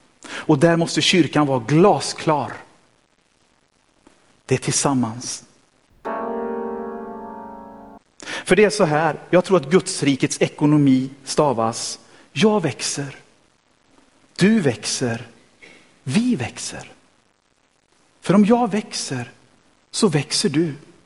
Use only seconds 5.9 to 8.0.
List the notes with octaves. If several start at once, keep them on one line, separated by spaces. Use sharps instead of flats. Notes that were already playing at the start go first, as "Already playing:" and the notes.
C#3 G3 A3 A#3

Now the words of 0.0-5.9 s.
Och där måste kyrkan vara glasklar. Det är tillsammans.